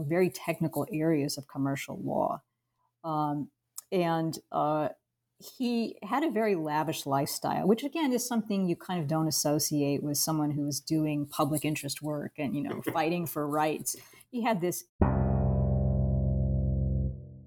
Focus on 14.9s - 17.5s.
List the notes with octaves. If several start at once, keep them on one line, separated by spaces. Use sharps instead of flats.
C2 F2 B2